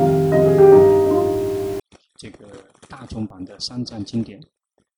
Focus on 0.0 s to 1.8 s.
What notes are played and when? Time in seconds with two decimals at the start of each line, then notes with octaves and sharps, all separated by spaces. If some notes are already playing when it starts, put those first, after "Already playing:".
Already playing: F2 C3 D#3 G3 F5
0.32 F2 C3 D#3 G3 D#5
0.46 G#4
0.58 G4
0.72 G2 G3 D#4
1.06 D#4
1.11 G3 F4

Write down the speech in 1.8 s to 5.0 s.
这个大众版的三藏经典，